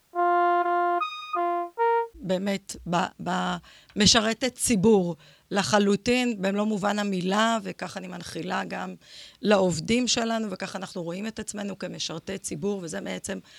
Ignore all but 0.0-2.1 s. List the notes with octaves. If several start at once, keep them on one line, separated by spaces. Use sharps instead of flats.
F4
F4
D#6
F4
A#4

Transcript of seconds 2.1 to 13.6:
באמת במשרתת ציבור לחלוטין, במלוא מובן המילה, וככה אני מנחילה גם לעובדים שלנו, וככה אנחנו רואים את עצמנו כמשרתי ציבור, וזה בעצם